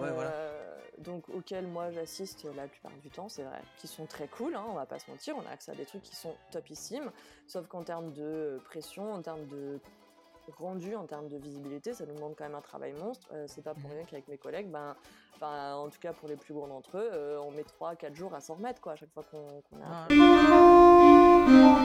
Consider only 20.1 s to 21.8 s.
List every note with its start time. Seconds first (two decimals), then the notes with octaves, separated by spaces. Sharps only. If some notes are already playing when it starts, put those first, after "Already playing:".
Already playing: D4
20.19 F4
20.36 D#4
20.50 F4
20.98 D4
21.46 C4 D#4
21.62 D4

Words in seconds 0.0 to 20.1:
Ouais, voilà. donc auxquels moi j'assiste la plupart du temps, c'est vrai, qui sont très cool, hein, on va pas se mentir, on a accès à des trucs qui sont topissimes, sauf qu'en termes de pression, en termes de rendu, en termes de visibilité, ça nous demande quand même un travail monstre. Euh, c'est pas pour Mhm. rien qu'avec mes collègues, ben, enfin, en tout cas pour les plus gros d'entre eux, euh, on met 3-4 jours à s'en remettre quoi, à chaque fois qu'on a un Ouais.